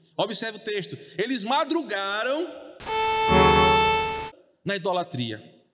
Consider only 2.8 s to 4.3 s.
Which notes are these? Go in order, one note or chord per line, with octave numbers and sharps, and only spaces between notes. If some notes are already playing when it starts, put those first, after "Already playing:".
A4
D#2 C#3 F#3